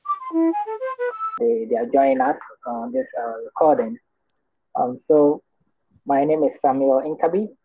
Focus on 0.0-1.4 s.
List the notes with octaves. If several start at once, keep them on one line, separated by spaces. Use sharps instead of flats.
D6
C6
E4
G#5
A4
C5
B4
E6